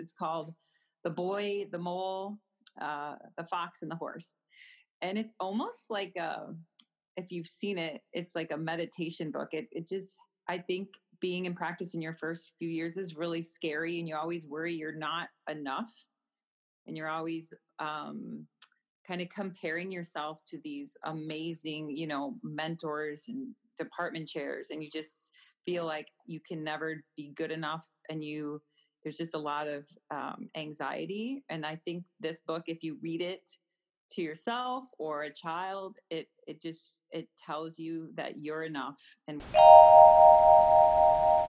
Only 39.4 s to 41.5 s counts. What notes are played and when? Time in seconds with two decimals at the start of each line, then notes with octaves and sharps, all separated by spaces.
39.54 D#5 F5 G5 A#5